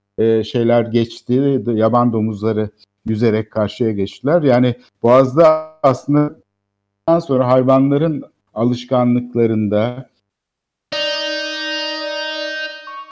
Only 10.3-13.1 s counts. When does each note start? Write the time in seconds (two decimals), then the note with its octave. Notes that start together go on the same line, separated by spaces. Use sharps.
10.93 D#4 D5
12.87 C#6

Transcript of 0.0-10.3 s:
E, şeyler geçti, yaban domuzları yüzerek karşıya geçtiler. Yani boğazda aslında sonra hayvanların alışkanlıklarında